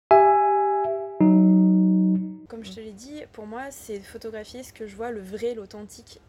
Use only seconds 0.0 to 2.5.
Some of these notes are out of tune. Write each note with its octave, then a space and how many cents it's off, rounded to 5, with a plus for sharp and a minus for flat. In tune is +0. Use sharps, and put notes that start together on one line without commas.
G4 +0 E5 +15 G#5 +0
F#3 +15 D#4 +0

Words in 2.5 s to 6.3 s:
Comme je Mm. te l'ai dit, pour moi, c'est photographier ce que je vois, le vrai, l'authentique.